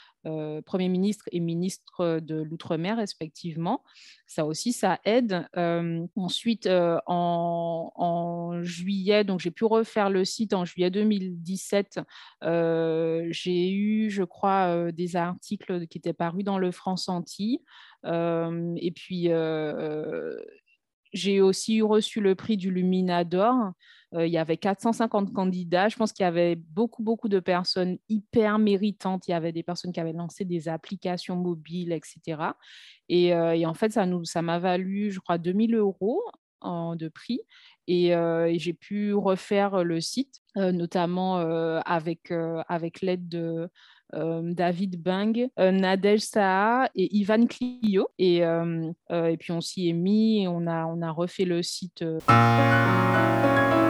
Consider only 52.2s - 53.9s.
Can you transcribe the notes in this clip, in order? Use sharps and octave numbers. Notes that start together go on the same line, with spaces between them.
A#2 E6
C#4
F#6
F#3
E4 F#6
C#4
G#6
E4